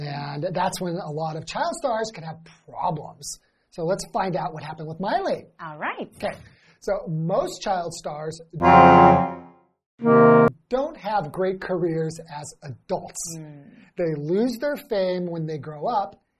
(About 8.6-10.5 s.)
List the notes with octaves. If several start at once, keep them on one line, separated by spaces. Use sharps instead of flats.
F2 C#3 F#3 C4 F4
C3 D#3 A#3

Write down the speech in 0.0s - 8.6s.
And that's when a lot of child stars can have problems. So let's find out what happened with Miley. All right. Okay. So most child stars